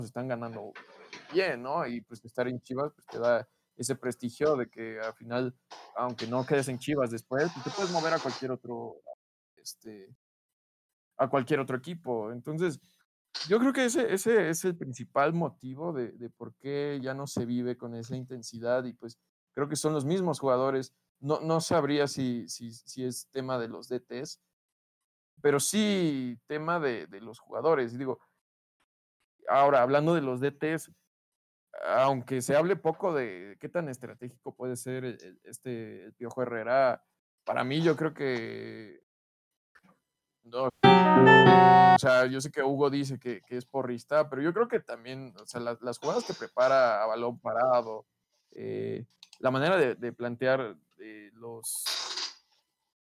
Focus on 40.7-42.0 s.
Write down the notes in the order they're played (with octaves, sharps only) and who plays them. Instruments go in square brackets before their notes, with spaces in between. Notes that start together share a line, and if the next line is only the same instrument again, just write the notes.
[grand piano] F#3 [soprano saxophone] G4
[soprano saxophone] D#4
[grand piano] C3
[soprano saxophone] A4
[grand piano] F#3 [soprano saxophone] F#4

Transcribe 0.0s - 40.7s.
están ganando bien, ¿no? Y pues estar en Chivas pues te da ese prestigio de que al final, aunque no quedes en Chivas después, pues, te puedes mover a cualquier otro, este, a cualquier otro equipo. Entonces, yo creo que ese, ese es el principal motivo de, de, por qué ya no se vive con esa intensidad y pues creo que son los mismos jugadores. No, no sabría si, si, si es tema de los DTs, pero sí tema de, de los jugadores. Digo, ahora hablando de los DTs, aunque se hable poco de qué tan estratégico puede ser este el Piojo Herrera, para mí yo creo que, o